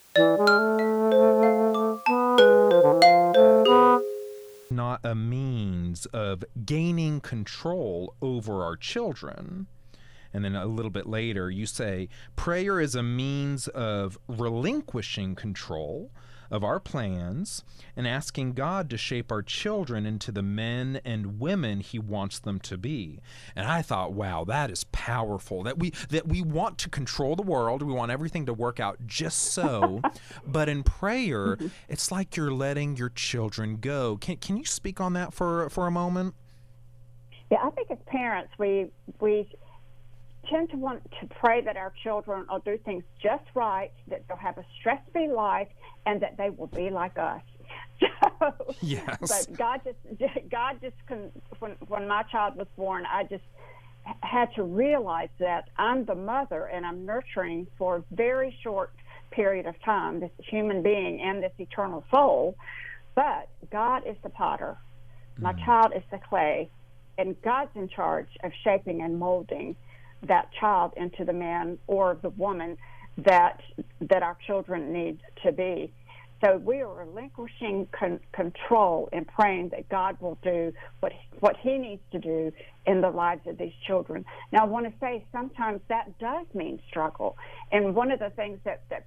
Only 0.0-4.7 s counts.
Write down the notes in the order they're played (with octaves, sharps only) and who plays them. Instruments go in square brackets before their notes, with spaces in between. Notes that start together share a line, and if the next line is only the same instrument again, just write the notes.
[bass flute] E3 [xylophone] D5
[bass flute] G#3
[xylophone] F6
[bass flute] A3
[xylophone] E5
C5
F5
D6
[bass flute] B3 [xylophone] A5
[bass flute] G#3 [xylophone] B4
[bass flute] F3 [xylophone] C5
[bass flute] D3
E3
[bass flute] F3 [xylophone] F5
[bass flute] A3 [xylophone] C5
[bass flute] B3 [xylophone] G#4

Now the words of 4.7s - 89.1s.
not a means of gaining control over our children. And then a little bit later, you say, Prayer is a means of relinquishing control of our plans and asking God to shape our children into the men and women he wants them to be. And I thought, wow, that is powerful. That we that we want to control the world, we want everything to work out just so. but in prayer, it's like you're letting your children go. Can can you speak on that for for a moment? Yeah, I think as parents, we we tend to want to pray that our children will do things just right, that they'll have a stress-free life, and that they will be like us. So, Yes. but God just God just when when my child was born, I just had to realize that I'm the mother and I'm nurturing for a very short period of time this human being and this eternal soul. But God is the potter. My mm. child is the clay, and God's in charge of shaping and molding that child into the man or the woman that that our children need to be. So we are relinquishing con- control and praying that God will do what what He needs to do in the lives of these children. Now, I want to say sometimes that does mean struggle, and one of the things that that